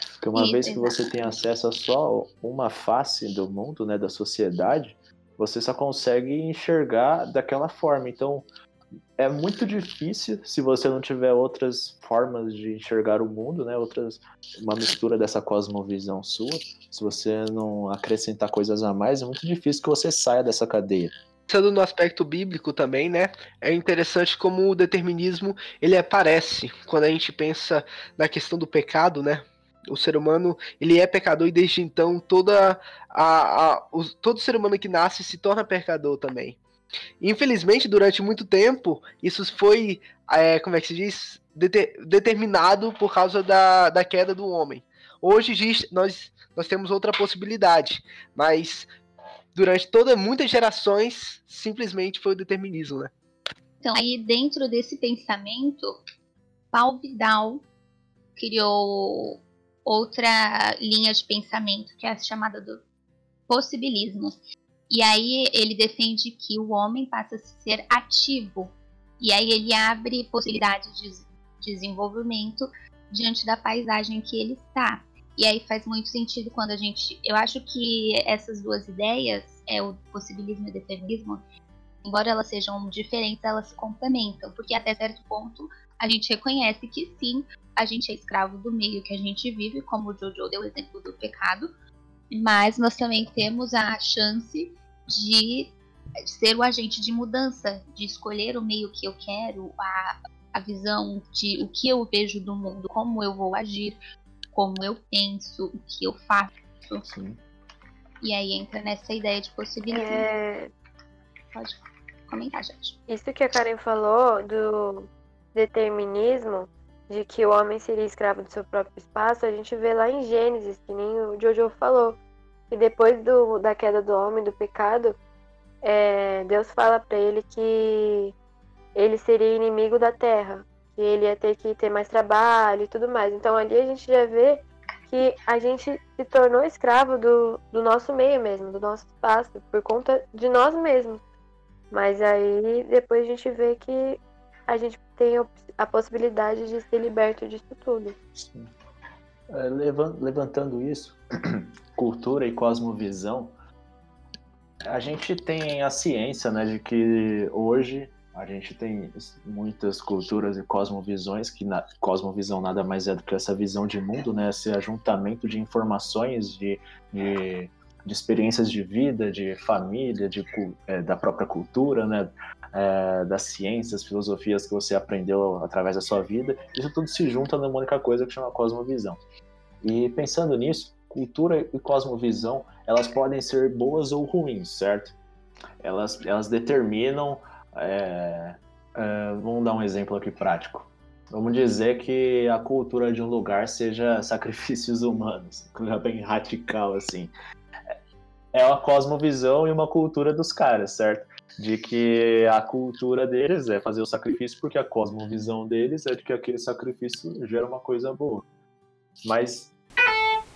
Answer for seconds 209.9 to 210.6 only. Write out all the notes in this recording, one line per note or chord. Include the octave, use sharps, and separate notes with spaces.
B4
A4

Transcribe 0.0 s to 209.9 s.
Porque uma Isso, vez que você tem acesso a só uma face do mundo, né, da sociedade, você só consegue enxergar daquela forma. Então, é muito difícil se você não tiver outras formas de enxergar o mundo, né? Outras uma mistura dessa cosmovisão sua. Se você não acrescentar coisas a mais, é muito difícil que você saia dessa cadeia. Pensando no aspecto bíblico também, né? É interessante como o determinismo ele aparece quando a gente pensa na questão do pecado, né? O ser humano ele é pecador e desde então toda a, a o, todo ser humano que nasce se torna pecador também. Infelizmente, durante muito tempo, isso foi, é, como é que se diz, Deter, determinado por causa da, da queda do homem. Hoje nós, nós temos outra possibilidade, mas durante todas muitas gerações, simplesmente foi o determinismo, né? Então, aí dentro desse pensamento, Paul Vidal criou outra linha de pensamento, que é a chamada do possibilismo. E aí ele defende que o homem passa a ser ativo. E aí ele abre possibilidades de desenvolvimento diante da paisagem que ele está. E aí faz muito sentido quando a gente. Eu acho que essas duas ideias, é o possibilismo e o determinismo, embora elas sejam diferentes, elas se complementam, porque até certo ponto a gente reconhece que sim, a gente é escravo do meio que a gente vive, como o Jojo deu o exemplo do pecado, mas nós também temos a chance de ser o agente de mudança, de escolher o meio que eu quero, a, a visão de o que eu vejo do mundo, como eu vou agir, como eu penso, o que eu faço. Sim. E aí entra nessa ideia de possibilidade. É... Pode comentar, gente. Isso que a Karen falou do determinismo, de que o homem seria escravo do seu próprio espaço, a gente vê lá em Gênesis, que nem o Jojo falou. E depois do, da queda do homem, do pecado, é, Deus fala para ele que ele seria inimigo da terra que ele ia ter que ter mais trabalho e tudo mais. Então ali a gente já vê que a gente se tornou escravo do, do nosso meio mesmo, do nosso espaço, por conta de nós mesmos. Mas aí depois a gente vê que a gente tem a possibilidade de ser liberto disso tudo. Sim. É, levantando isso, cultura e cosmovisão, a gente tem a ciência né, de que hoje a gente tem muitas culturas e cosmovisões, que na, cosmovisão nada mais é do que essa visão de mundo, né? Esse ajuntamento de informações, de, de, de experiências de vida, de família, de, é, da própria cultura, né? É, das ciências, filosofias que você aprendeu através da sua vida. Isso tudo se junta numa única coisa que chama cosmovisão. E pensando nisso, cultura e cosmovisão, elas podem ser boas ou ruins, certo? Elas, elas determinam é, é, vamos dar um exemplo aqui prático. Vamos dizer que a cultura de um lugar seja sacrifícios humanos, coisa bem radical assim. É uma cosmovisão e uma cultura dos caras, certo? De que a cultura deles é fazer o sacrifício porque a cosmovisão deles é de que aquele sacrifício gera uma coisa boa. Mas